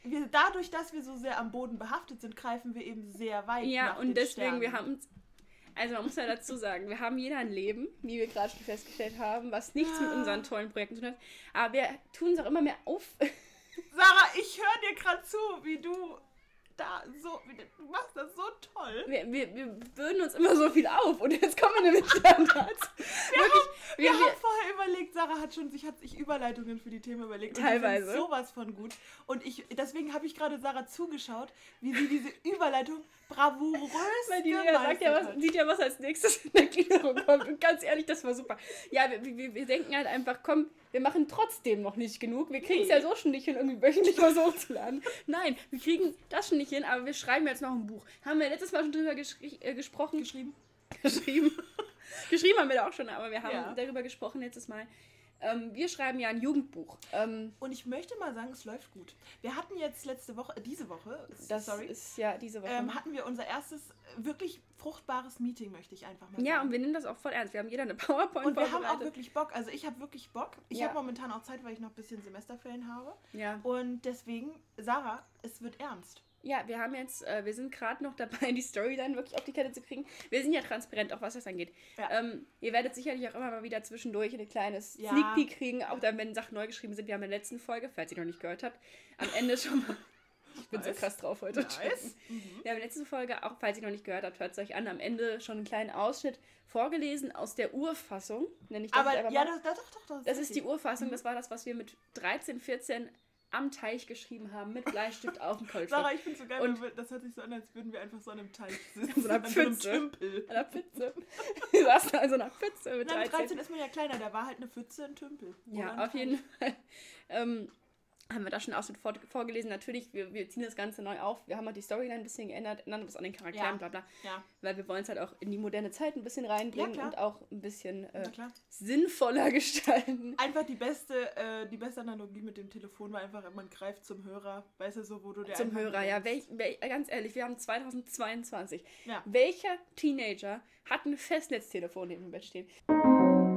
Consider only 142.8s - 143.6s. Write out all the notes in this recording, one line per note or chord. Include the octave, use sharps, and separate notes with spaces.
D#4
C4
F#3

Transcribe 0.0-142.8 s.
wir, dadurch, dass wir so sehr am Boden behaftet sind, greifen wir eben sehr weit Ja, nach und den deswegen, Sternen. wir haben. Also man muss ja dazu sagen, wir haben jeder ein Leben, wie wir gerade schon festgestellt haben, was nichts mit Ja. unseren tollen Projekten zu tun hat. Aber wir tun es auch immer mehr auf. Sarah, ich höre dir gerade zu, wie du da so, du machst das so toll. Wir, wir, wir bürden uns immer so viel auf und jetzt kommen wir mit Standards. Wirklich, Wir, wir, haben wir, vorher überlegt, Sarah hat schon, sich hat sich Überleitungen für die Themen überlegt. Und Teilweise. Sind sowas von gut. Und ich, deswegen habe ich gerade Sarah zugeschaut, wie sie diese Überleitung bravourös Weil die sagt ja, was, sieht ja, was als nächstes in der Gliederung kommt. Und ganz ehrlich, das war super. Ja, wir, wir, wir denken halt einfach, komm, wir machen trotzdem noch nicht genug. Wir kriegen es Nee. ja so schon nicht hin, irgendwie wöchentlich was hochzuladen. Nein, wir kriegen das schon nicht hin, aber wir schreiben jetzt noch ein Buch. Haben wir letztes Mal schon drüber äh, gesprochen? geschrieben. Geschrieben. Geschrieben haben wir da auch schon, aber wir haben Ja. darüber gesprochen letztes Mal. Ähm, wir schreiben ja ein Jugendbuch. Ähm, Und ich möchte mal sagen, es läuft gut. Wir hatten jetzt letzte Woche, äh, diese Woche, das sorry, ist ja diese Woche. ähm, hatten wir unser erstes äh, wirklich fruchtbares Meeting, möchte ich einfach mal ja, sagen. und wir nehmen das auch voll ernst. Wir haben jeder eine PowerPoint Und wir haben auch wirklich Bock. Also ich habe wirklich Bock. Ich Ja. habe momentan auch Zeit, weil ich noch ein bisschen Semesterferien habe. Ja. Und deswegen, Sarah, es wird ernst. Ja, wir haben jetzt, äh, wir sind gerade noch dabei, die Storyline wirklich auf die Kette zu kriegen. Wir sind ja transparent, auch was das angeht. Ja. Ähm, ihr werdet sicherlich auch immer mal wieder zwischendurch ein kleines ja. Sneak Peek kriegen, auch dann, wenn Sachen neu geschrieben sind. Wir haben in der letzten Folge, falls ihr noch nicht gehört habt, am Ende schon mal. Ich bin nice. so krass drauf heute. Nice. Mhm. Wir haben in der letzten Folge, auch falls ihr noch nicht gehört habt, hört es euch an, am Ende schon einen kleinen Ausschnitt vorgelesen aus der Urfassung. Nenne ich das Aber ja, das, das, doch, doch, das, das ist die Urfassung. Mhm. Das war das, was wir mit 13, 14 am Teich geschrieben haben mit Bleistift auf dem Kolben. Sarah, ich finde es so geil, und das hört sich so an, als würden wir einfach so an einem Teich sitzen. so einer Pfütze. An An einer Pfütze. Wir saßen an so einer Pfütze mit 13. Na, 13 ist man ja kleiner, da war halt eine Pfütze ein Tümpel. Ja, auf jeden Fall. Ähm, haben wir da schon Ausschnitt vor, vorgelesen. Natürlich, wir, wir ziehen das Ganze neu auf. Wir haben halt die Storyline ein bisschen geändert, ändern was an den Charakteren, ja. bla bla. Ja. Weil wir wollen es halt auch in die moderne Zeit ein bisschen reinbringen ja, und auch ein bisschen äh, sinnvoller gestalten. Einfach die beste, äh, die beste Analogie mit dem Telefon war einfach, man greift zum Hörer, weißt du, so, wo du der Zum Hörer, ja. Welch, welch, ganz ehrlich, wir haben 2022. Ja. Welcher Teenager hat ein Festnetztelefon neben dem Bett stehen?